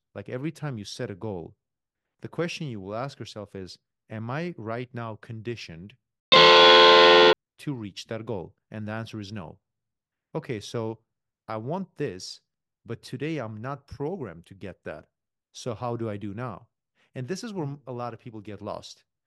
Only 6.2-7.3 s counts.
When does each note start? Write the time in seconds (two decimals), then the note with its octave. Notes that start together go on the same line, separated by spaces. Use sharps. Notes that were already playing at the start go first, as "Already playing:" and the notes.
6.33 A4 C5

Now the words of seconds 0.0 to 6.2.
Like every time you set a goal, the question you will ask yourself is, Am I right now conditioned